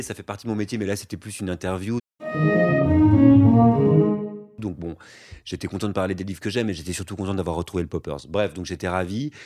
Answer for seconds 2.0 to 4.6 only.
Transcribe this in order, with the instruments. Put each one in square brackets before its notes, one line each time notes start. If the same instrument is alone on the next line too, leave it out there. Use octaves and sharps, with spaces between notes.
[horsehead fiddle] D#5
[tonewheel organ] D#3
G#3
F3
C#3
[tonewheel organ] F2 [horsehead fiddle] D#4
[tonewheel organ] G#2
[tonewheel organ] A#2 [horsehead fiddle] C#4
[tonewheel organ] G#2
[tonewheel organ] A#2 [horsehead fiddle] A#3
[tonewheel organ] C#3 [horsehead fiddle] G#3
[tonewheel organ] D#3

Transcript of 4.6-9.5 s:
Donc, bon, j'étais content de parler des livres que j'aime. Mais j'étais surtout content d'avoir retrouvé le Poppers. Bref, donc j'étais ravi.